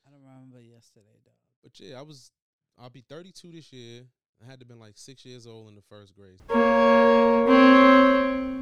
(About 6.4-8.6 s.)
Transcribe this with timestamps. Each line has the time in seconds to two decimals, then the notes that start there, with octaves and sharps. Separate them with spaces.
6.51 A#3 C#5
7.47 C4 C#5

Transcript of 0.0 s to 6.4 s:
I don't remember yesterday, dog. But yeah, I was. I'll be 32 this year. I had to been like six years old in the first grade.